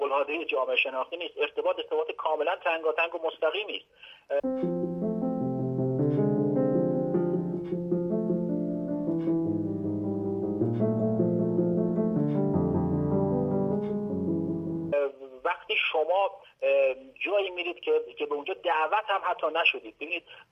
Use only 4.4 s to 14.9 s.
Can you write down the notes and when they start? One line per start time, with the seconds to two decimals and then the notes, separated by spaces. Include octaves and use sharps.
4.43 C4
4.63 F3
4.83 F3
5.02 A3
5.22 C4
5.41 C3
5.59 C3
5.78 C3
5.99 D3
6.17 G#3
6.37 D3
6.56 C4
6.75 F3
6.95 C4
7.14 F3
7.34 F3
7.53 F3
7.72 F3
7.91 F3
8.10 A3
8.29 F3
8.49 D4
8.69 D4
8.88 D4
9.07 E3
9.27 E3
9.45 G#2
9.65 G3
9.84 G#2
10.04 G3
10.23 G3
10.42 G#2
10.61 A#2
10.80 A3
11.00 A3
11.19 F3
11.39 A3
11.58 F3
11.77 A3
11.96 A3
12.16 D3
12.35 G3
12.54 F2
12.74 F2
12.92 D3
13.11 G3
13.31 B3
13.51 G3
13.70 G#3
13.89 G#3
14.09 F#2
14.27 E3
14.48 E3
14.67 E3